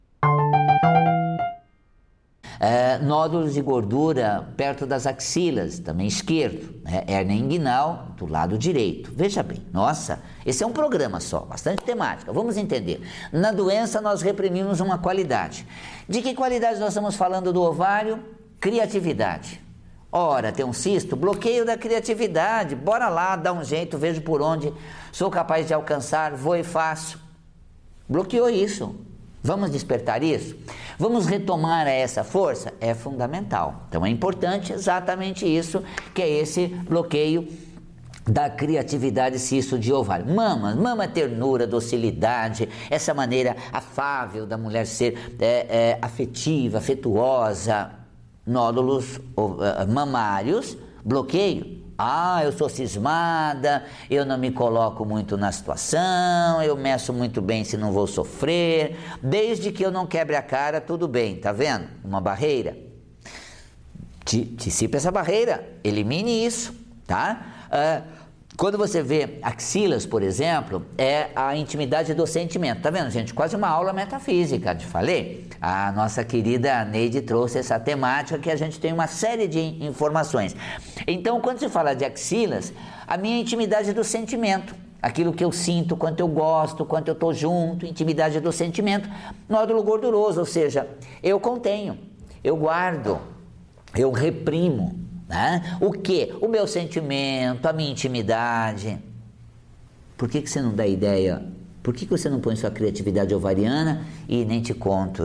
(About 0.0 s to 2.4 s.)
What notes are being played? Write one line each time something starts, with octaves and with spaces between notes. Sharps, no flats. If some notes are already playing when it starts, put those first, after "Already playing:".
D3 C6
A5
G5
G5
E3 F5
G5
F5
F5